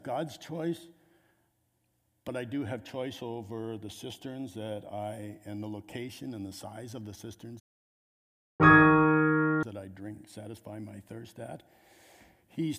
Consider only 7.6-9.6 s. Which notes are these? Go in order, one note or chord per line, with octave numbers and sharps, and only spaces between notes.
D#3 A#4 C#6 D#6 G#6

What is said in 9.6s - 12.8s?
that I drink, satisfy my thirst at. He's